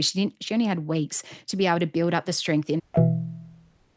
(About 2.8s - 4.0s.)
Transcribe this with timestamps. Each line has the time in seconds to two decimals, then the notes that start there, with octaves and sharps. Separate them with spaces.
2.94 B2 E3 E5 F5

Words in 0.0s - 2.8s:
She didn't she only had weeks to be able to build up the strength in